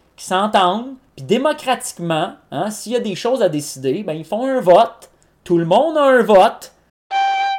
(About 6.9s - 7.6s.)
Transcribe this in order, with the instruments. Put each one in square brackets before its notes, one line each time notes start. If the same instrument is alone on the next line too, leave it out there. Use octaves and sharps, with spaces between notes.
[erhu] G5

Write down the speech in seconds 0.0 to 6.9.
qui s'entendent, puis démocratiquement, hein, s'il y a des choses à décider, ben, ils font un vote. Tout le monde a un vote.